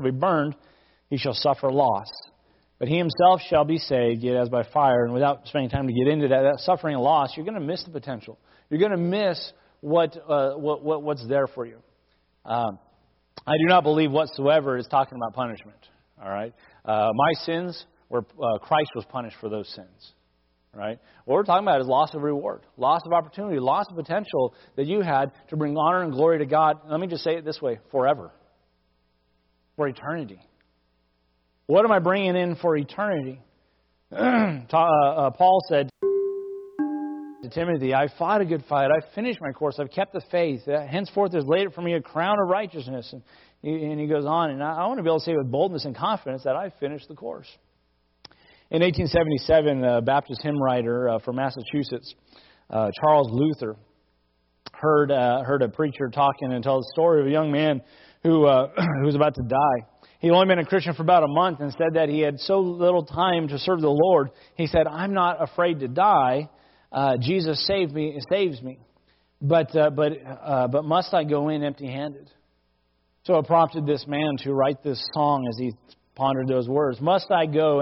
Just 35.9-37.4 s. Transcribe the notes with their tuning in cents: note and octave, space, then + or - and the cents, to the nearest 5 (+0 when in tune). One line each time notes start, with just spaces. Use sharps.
G4 +5
D4 +30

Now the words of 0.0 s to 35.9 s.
be burned, he shall suffer loss. But he himself shall be saved, yet as by fire. And without spending time to get into that, that suffering and loss, you're going to miss the potential. You're going to miss what, uh, what, what, what's there for you. Um, I do not believe whatsoever is talking about punishment. All right, uh, my sins were uh, Christ was punished for those sins. Right? What we're talking about is loss of reward, loss of opportunity, loss of potential that you had to bring honor and glory to God. Let me just say it this way forever, for eternity. What am I bringing in for eternity? uh, uh, Paul said